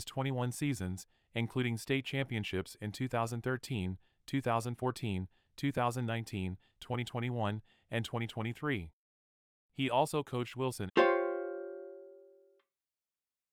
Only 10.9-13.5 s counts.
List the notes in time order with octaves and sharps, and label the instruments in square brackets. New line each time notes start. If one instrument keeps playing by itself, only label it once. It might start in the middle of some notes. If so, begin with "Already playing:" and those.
[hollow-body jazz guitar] F4 G4 C5 C#5 F5